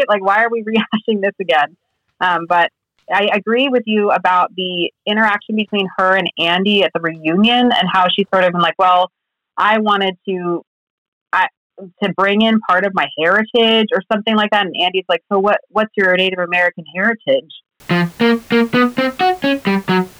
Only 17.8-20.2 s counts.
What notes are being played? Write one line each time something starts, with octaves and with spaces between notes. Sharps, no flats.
F3
A#3
A#3
B3
C4
F#4
C#4
G3
F#3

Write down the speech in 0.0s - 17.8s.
Like why are we rehashing this again? Um, but I agree with you about the interaction between her and Andy at the reunion and how she's sort of been like, well, I wanted to, I, to bring in part of my heritage or something like that. And Andy's like, so what, what's your Native American heritage?